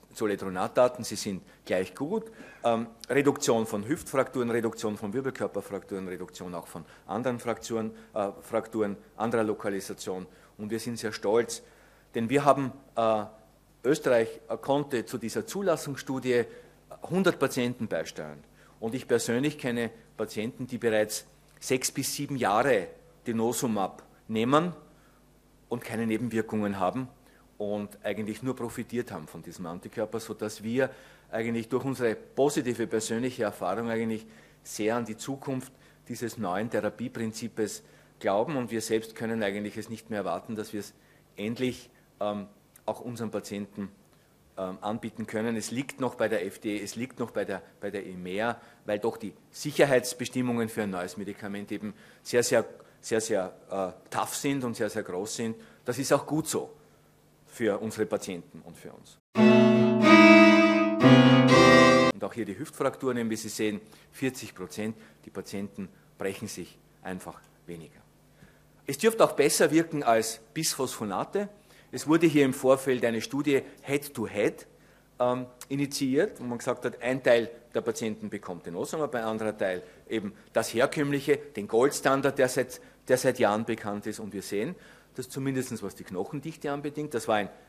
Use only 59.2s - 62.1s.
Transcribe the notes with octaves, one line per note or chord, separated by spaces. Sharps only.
B2 A3
G#3 D#4 E4
C3 B3 C#4
E2 G4 C5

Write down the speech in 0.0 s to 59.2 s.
Zoledronatdaten, sie sind gleich gut. Ähm, Reduktion von Hüftfrakturen, Reduktion von Wirbelkörperfrakturen, Reduktion auch von anderen Frakturen, äh, Frakturen anderer Lokalisation. Und wir sind sehr stolz, denn wir haben, äh, Österreich konnte zu dieser Zulassungsstudie 100 Patienten beisteuern. Und ich persönlich kenne Patienten, die bereits sechs bis sieben Jahre Denosumab nehmen und keine Nebenwirkungen haben und eigentlich nur profitiert haben von diesem Antikörper, sodass wir eigentlich durch unsere positive persönliche Erfahrung eigentlich sehr an die Zukunft dieses neuen Therapieprinzips glauben und wir selbst können eigentlich es nicht mehr erwarten, dass wir es endlich auch unseren Patienten ähm, anbieten können. Es liegt noch bei der FDA, es liegt noch bei der, bei der EMEA, weil doch die Sicherheitsbestimmungen für ein neues Medikament eben sehr, sehr, sehr, sehr äh, tough sind und sehr, sehr groß sind. Das ist auch gut so für unsere Patienten und für uns.